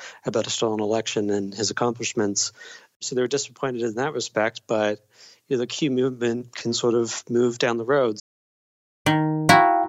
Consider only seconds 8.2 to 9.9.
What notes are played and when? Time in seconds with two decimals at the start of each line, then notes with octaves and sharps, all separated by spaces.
9.06 D#3
9.49 E4 F#4 F5 G5 A#5